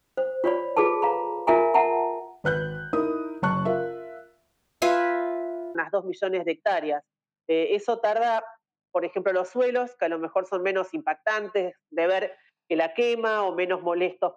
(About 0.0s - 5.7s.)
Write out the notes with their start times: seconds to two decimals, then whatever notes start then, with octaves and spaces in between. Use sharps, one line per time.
0.17 C5
0.44 F4 C#5 D5 B5
0.76 F4 G#4 A4 B4 A5
1.02 F5 A#5 B5
1.47 F4 A#4 E5 G#5 A#5
1.74 E5 F#5 A5 A#5
2.44 G#1 B4 F#6 G6
2.93 D#4 E4 A#4 D#6
3.42 F#1 F#3 A5 C#6 F#6
3.65 F4 A#4 E5
4.82 F4 B4 E5 G#5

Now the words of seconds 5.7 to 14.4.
unas 2 millones de hectáreas. Eh, eso tarda, por ejemplo, los suelos, que a lo mejor son menos impactantes de ver que la quema o menos molestos,